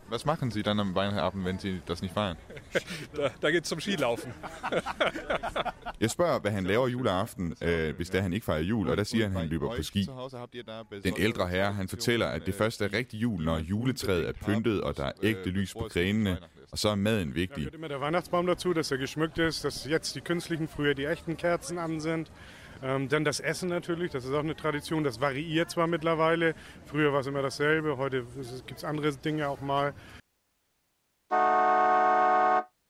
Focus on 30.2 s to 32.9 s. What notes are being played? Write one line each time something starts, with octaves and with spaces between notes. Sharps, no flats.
A3 D#4 F#4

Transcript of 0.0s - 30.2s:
Hvad machen Sie dann am Weihnachtsabend, wenn Sie das nicht feiern? Da, da geht's zum Skilaufen. Jeg spørger, hvad han laver juleaften, øh, hvis det er, han ikke fejrer jul, og der siger han, at han løber på ski. Den ældre herre, han fortæller, at det først er rigtig jul, når juletræet er pyntet, og der er ægte lys på grenene, og så er maden vigtig. gehört immer der Weihnachtsbaum dazu, dass er geschmückt ist, dass jetzt die künstlichen, früher die echten Kerzen an sind. Ähm, dann das Essen natürlich, das ist auch eine Tradition, das variiert zwar mittlerweile. Früher war es immer dasselbe, heute gibt es andere Dinge auch mal.